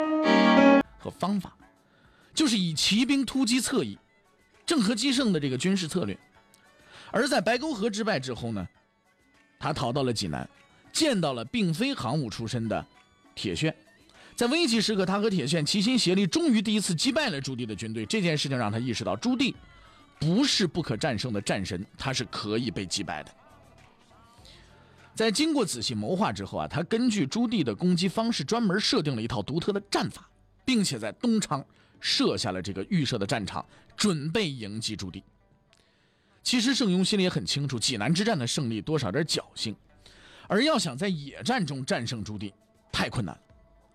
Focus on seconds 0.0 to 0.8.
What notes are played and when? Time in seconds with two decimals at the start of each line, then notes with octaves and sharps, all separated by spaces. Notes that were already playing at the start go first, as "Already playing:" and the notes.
Already playing: D#4
0.23 G3 A#3 C#4 G4 A#4
0.57 C#4